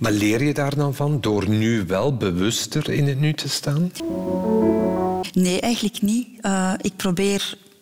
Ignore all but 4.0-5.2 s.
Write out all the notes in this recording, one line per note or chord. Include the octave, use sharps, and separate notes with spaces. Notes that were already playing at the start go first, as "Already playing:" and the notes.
Already playing: E4
F#3
F#3
A3
E4
F#3
F#4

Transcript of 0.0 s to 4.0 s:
Maar leer je daar dan van door nu wel bewuster in het nu te staan?